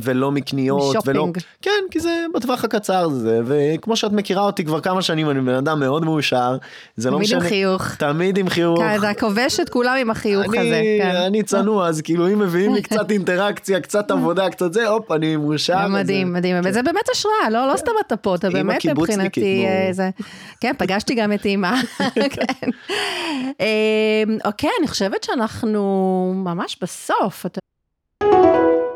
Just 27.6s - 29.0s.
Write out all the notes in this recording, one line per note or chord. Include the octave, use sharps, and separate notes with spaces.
G#4
F#4
E4
B4